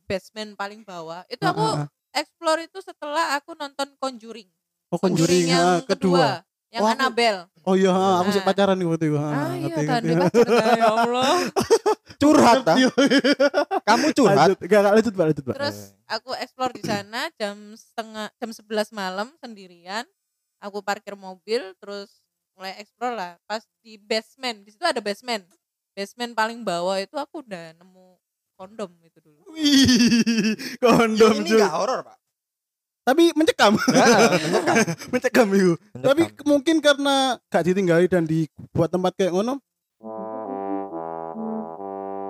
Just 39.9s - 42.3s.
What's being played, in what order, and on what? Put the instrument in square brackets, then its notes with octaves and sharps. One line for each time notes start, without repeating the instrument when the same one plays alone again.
[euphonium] A2 [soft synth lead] A3
[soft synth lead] G3
C4
[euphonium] G2 [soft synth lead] C4
[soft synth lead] D4
[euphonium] E2 [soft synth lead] E4
[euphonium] E2 [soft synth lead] A3
[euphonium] G2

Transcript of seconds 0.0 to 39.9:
basement paling bawah itu aku explore itu setelah aku nonton Conjuring Oh Conjuring yang ah, kedua. yang Oh, Annabelle Oh iya, ah, aku sih Ah. pacaran nih waktu itu. ah iya ngerti, tadi ngerti. ya Allah curhat ah. Kamu curhat Lanjut, gak, gak, lanjut Pak, lanjut Pak. Terus aku explore di sana jam setengah jam 11 malam sendirian. Aku parkir mobil terus mulai explore lah. Pas di basement, di situ ada basement. Basement paling bawah itu aku udah nemu kondom itu dulu. Wih, kondom ini cuy. enggak horor pak Tapi mencekam. Ya, mencekam. mencekam itu. Tapi mungkin karena gak ditinggali dan dibuat tempat kayak ngono,